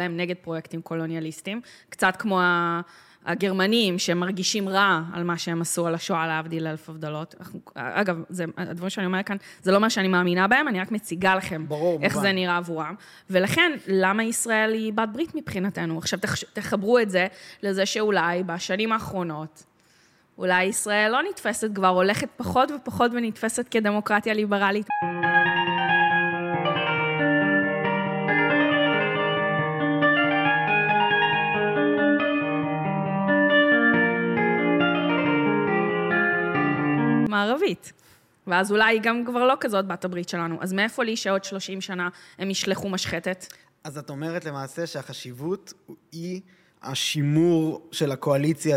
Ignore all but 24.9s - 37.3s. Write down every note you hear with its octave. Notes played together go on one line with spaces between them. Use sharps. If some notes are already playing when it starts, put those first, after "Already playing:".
Already playing: G#5
F3
F3 G#5
G#5
F3 A#5
A#5
F3 A#5
G5
F3 G#5
G#5
F3
F3
D#3
D5
D#3 C5
A#4
D#3
D4
G3
D#3
G3 A#4
D#3
D4 G#4
A#4
D4 C5
D#5
D#3 D5
A#4
G#3
C5
D#3 D5
D#3
D#3
D4
D4 D5
F5
D#3
G5
D#3 G#5
G#3 G#5
G#3 G#5
A#5
D#3 G#5
A#5
D#3 G#5
G#3
D4
D4
D4 D#5
D#3
D#3
G3
G3
D4
D4 D5
A#3
F3 A#4
A#3
F3 G#4
D4
F3 F5
D#5
D4
A#4
C5
D3 A#4
G#3
F3 G4
G#3
G#3 F4
F3
D3 G4
D3
A#3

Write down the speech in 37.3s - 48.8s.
מערבית. ואז אולי היא גם כבר לא כזאת בת הברית שלנו. אז מאיפה לי שעוד 30 שנה הם ישלחו משחטת? אז את אומרת למעשה שהחשיבות היא השימור של הקואליציה